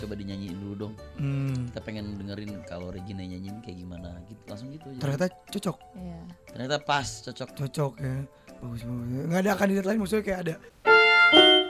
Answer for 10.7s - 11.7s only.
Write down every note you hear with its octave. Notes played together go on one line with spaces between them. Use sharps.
A4 F5 F6
D#4 F#4 G7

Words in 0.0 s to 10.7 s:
coba dinyanyiin dulu dong Hmm. kita pengen dengerin kalau Regina nyanyiin kayak gimana gitu langsung gitu aja Ternyata cocok, Iya. ternyata pas cocok cocok ya. Bagus bagus. Nggak ada kandidat lain maksudnya kayak ada